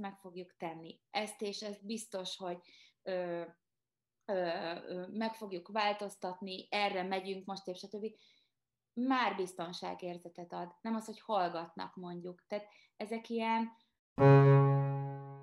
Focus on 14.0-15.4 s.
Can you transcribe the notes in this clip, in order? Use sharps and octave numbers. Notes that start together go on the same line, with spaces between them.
C#3